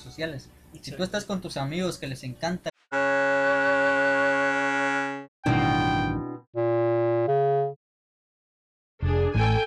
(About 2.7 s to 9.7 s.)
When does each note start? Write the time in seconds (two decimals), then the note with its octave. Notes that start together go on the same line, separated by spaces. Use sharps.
2.93 C#3 C#5 F#6
5.46 A1 G2 B2 D#3 C4 D4 E4 G5
6.56 A#2
7.28 C#3
9.02 F1 D4 G#4
9.35 A1 A2 A4 G5 G#5